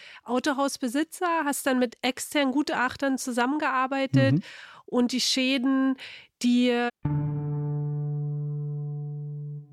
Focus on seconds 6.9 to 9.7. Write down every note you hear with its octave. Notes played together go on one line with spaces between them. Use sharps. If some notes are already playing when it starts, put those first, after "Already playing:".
D3 D4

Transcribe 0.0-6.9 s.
Autohausbesitzer, hast dann mit externen Gutachtern zusammengearbeitet mhm. Und die Schäden, die